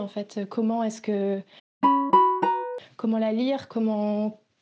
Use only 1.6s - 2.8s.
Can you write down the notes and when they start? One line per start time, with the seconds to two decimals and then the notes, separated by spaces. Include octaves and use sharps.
1.83 C#4 B5
2.13 F#4 B5
2.42 B4 A#5